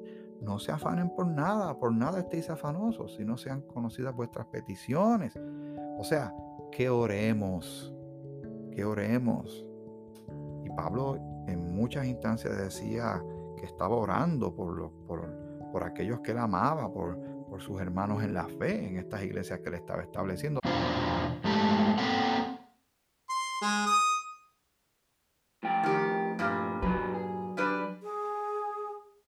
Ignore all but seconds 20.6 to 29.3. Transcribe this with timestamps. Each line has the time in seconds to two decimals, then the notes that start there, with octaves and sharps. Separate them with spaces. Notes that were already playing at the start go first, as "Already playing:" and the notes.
20.65 E2 B2 D4 F4 C5
21.44 A2 G#3 A3 G4 A5
21.98 A#3 C4 A4 F#5 G5
23.30 C6
23.61 G#3
23.86 D#6
25.63 A2 F3 G5
25.83 D#3 G4
26.39 G2 A#2 G3
26.82 F#3 F#4 G#4 B4
27.14 G#4
27.57 G3 D4 B4
28.03 G#4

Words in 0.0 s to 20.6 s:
no se afanen por nada, por nada estéis afanosos, si no sean conocidas vuestras peticiones. O sea, que oremos, que oremos. Y Pablo en muchas instancias decía que estaba orando por, por, por aquellos que él amaba, por, por sus hermanos en la fe, en estas iglesias que él estaba estableciendo.